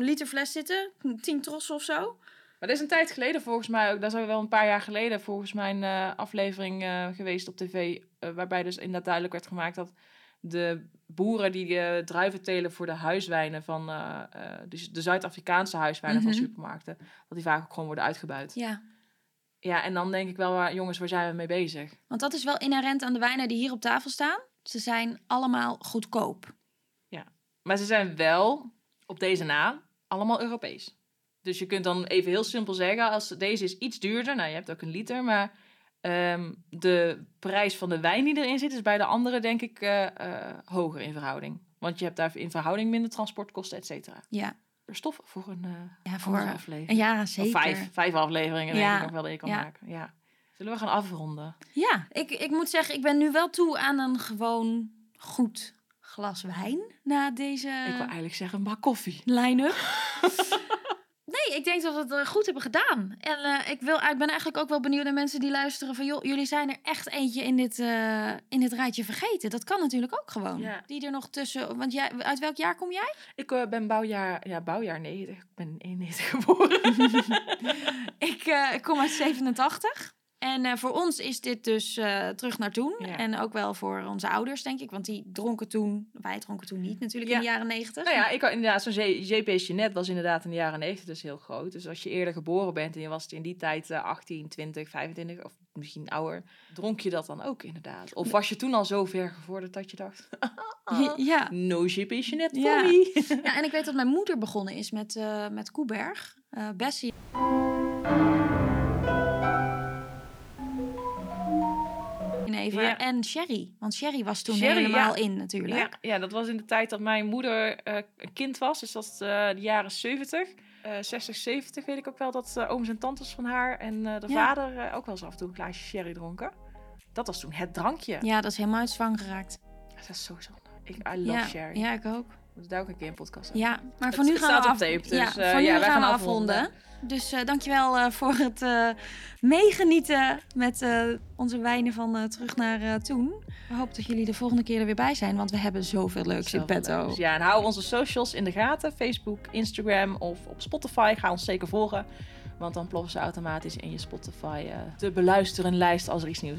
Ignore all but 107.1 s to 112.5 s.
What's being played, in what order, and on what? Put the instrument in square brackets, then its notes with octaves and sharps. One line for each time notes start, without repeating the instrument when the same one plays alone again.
[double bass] C4 E4 [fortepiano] B5
[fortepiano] A1 G#2 [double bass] D4
[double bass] C2 F2
[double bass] C3 [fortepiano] B4 E5
[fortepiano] F#5 G5 E6
[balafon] C4
B4
B5
F#3
F5
D#4
A#5
E5
C#6
F#3
B4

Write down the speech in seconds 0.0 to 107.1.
liter fles zitten, 10 trossen of zo. Maar dat is een tijd geleden volgens mij ook. Dat is wel een paar jaar geleden volgens mij een eh, aflevering eh, geweest op tv. waarbij dus inderdaad duidelijk werd gemaakt dat de boeren die druiven telen voor de huiswijnen van dus de Zuid-Afrikaanse huiswijnen Mhm. van supermarkten. Dat die vaak ook gewoon worden uitgebuit. Ja, Ja, en dan denk ik wel, jongens, waar zijn we mee bezig? want dat is wel inherent aan de wijnen die hier op tafel staan. Ze zijn allemaal goedkoop. Maar ze zijn wel, op deze na, allemaal Europees. Dus je kunt dan even heel simpel zeggen, als deze is iets duurder, nou je hebt ook een liter, maar ehm, de prijs van de wijn die erin zit is bij de andere denk ik eh, eh, hoger in verhouding. Want je hebt daar in verhouding minder transportkosten, et cetera. Ja, Er stof voor een eh ja voor. aflevering. Ja, Of zeker. vijf, vijf afleveringen denk Ja, ik nog wel dat je kan ja. maken. Ja. Zullen we gaan afronden? Ja, ik, ik moet zeggen, ik ben nu wel toe aan een gewoon goed glas wijn na deze Ik wil eigenlijk zeggen, maar koffie. line-up. nee, ik denk dat we het eh, goed hebben gedaan. En eh, ik, wil, ik ben eigenlijk ook wel benieuwd naar mensen die luisteren van... joh, jullie zijn er echt eentje in dit, eh, in dit rijtje vergeten. Dat kan natuurlijk ook gewoon. Ja. Die er nog tussen... Want jij, uit welk jaar kom jij? Ik ben bouwjaar, ja, bouwjaar 90. Ik ben 91 geboren. Ik, ik kom uit 87. En eh, voor ons is dit dus eh, terug naar toen. Ja. En ook wel voor onze ouders, denk ik. Want die dronken toen... Wij dronken toen niet natuurlijk Ja. in de jaren 90. Nou ja, ik had inderdaad, zo'n JP Jeanette was inderdaad in de jaren 90 dus heel groot. Dus als je eerder geboren bent en je was in die tijd eh, 18, 20, 25 of misschien ouder, dronk je dat dan ook inderdaad? Of was je toen al zo ver gevorderd dat je dacht, Ja. no JP Jeanette Ja. for me? ja, en ik weet dat mijn moeder begonnen is met, eh met Koeberg. Eh Bessie